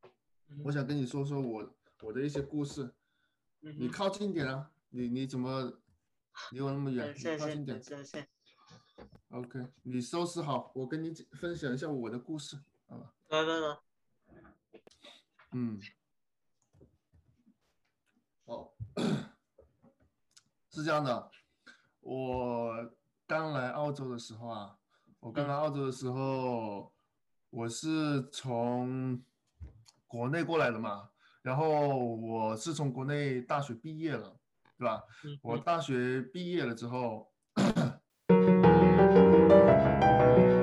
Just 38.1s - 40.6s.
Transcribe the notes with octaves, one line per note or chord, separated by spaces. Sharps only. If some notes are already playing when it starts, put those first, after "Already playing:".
F#3 A#4
F#3
E2 A#4
F#3
G3 G4
F#2 A#4
E3 A#4
G3 D5
C#2 E5
C#2
B2 G5
B2
F#3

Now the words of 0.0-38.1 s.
嗯我想跟你说说我我的一些故事。嗯你靠近点啊！你你怎么离我那么远？你靠近点，OK，你收拾好，我跟你讲分享一下我的故事，好吧？来来来，嗯，哦，是这样的，我刚来澳洲的时候啊，我刚来澳洲的时候，我是从国内过来的嘛，然后我是从国内大学毕业了，对吧？嗯我大学毕业了之后，